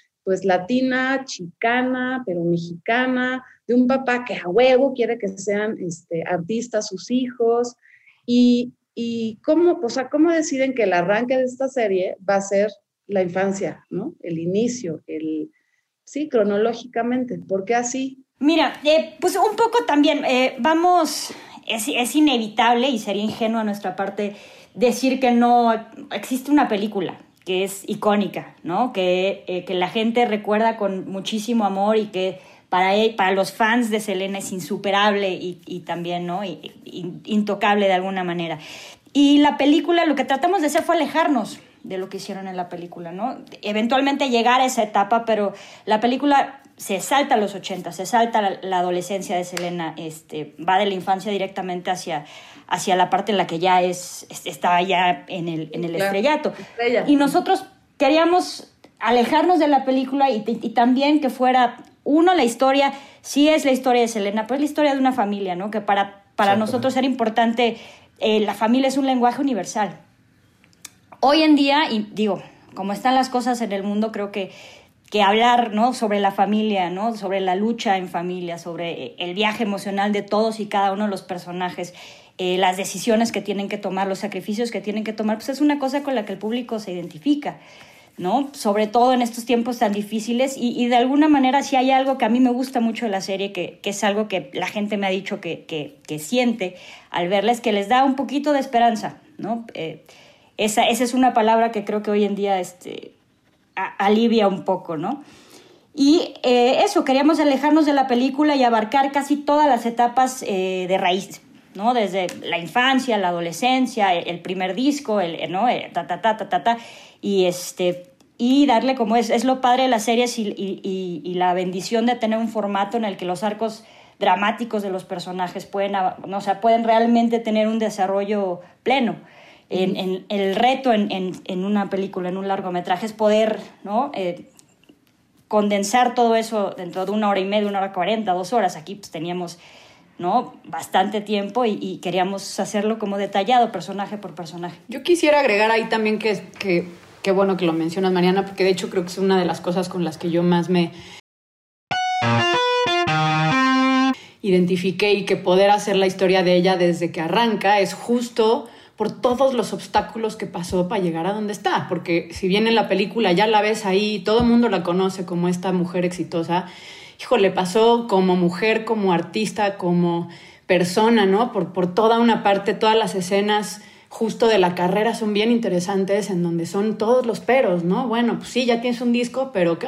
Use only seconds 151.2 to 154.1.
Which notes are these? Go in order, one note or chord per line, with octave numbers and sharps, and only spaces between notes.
F#5
A#2
F4
B4
F4
D#3
C4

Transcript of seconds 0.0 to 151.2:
pues latina, chicana, pero mexicana, de un papá que a huevo quiere que sean este, artistas sus hijos, y, y cómo, o sea, cómo deciden que el arranque de esta serie va a ser la infancia, ¿no? El inicio, el, sí, cronológicamente, ¿por qué así? Mira, eh, pues un poco también, eh, vamos, es, es, inevitable y sería ingenuo a nuestra parte decir que no existe una película que es icónica, ¿no? Que, eh, que la gente recuerda con muchísimo amor y que para, él, para los fans de Selena es insuperable y, y también, ¿no? Y, y, intocable de alguna manera. Y la película, lo que tratamos de hacer fue alejarnos de lo que hicieron en la película, ¿no? Eventualmente llegar a esa etapa, pero la película se salta a los 80, se salta la, la, adolescencia de Selena, este, va de la infancia directamente hacia, hacia la parte en la que ya es, está ya en el, en el claro. estrellato. Estrella. Y nosotros queríamos alejarnos de la película y, y, también que fuera, uno, la historia, sí es la historia de Selena, pero es la historia de una familia, ¿no? Que para, para nosotros era importante, eh, la familia es un lenguaje universal. Hoy en día, y digo, como están las cosas en el mundo, creo que que hablar ¿no? sobre la familia, ¿no? sobre la lucha en familia, sobre el viaje emocional de todos y cada uno de los personajes, eh, las decisiones que tienen que tomar, los sacrificios que tienen que tomar, pues es una cosa con la que el público se identifica. ¿No? Sobre todo en estos tiempos tan difíciles y, de alguna manera si hay algo que a mí me gusta mucho de la serie, que, es algo que la gente me ha dicho que, que, siente al verla, es que les da un poquito de esperanza, ¿no? Eh, esa, esa, es una palabra que creo que hoy en día este, alivia un poco, ¿no? Y eh, eso, queríamos alejarnos de la película y abarcar casi todas las etapas eh, de raíz, ¿no? Desde la infancia, la adolescencia, el, primer disco, el, ¿no? ta, ta, ta, ta, ta, ta, y este y darle como es, es lo padre de las series y, y, y, la bendición de tener un formato en el que los arcos dramáticos de los personajes pueden, no, o sea, pueden realmente tener un desarrollo pleno. En, en, el reto en, en, una película, en un largometraje, es poder ¿no? Eh, condensar todo eso dentro de una hora y media, una hora cuarenta, dos horas. Aquí pues teníamos ¿no? bastante tiempo y, queríamos hacerlo como detallado, personaje por personaje. Yo quisiera agregar ahí también que, que qué bueno que lo mencionas, Mariana, porque de hecho creo que es una de las cosas con las que yo más me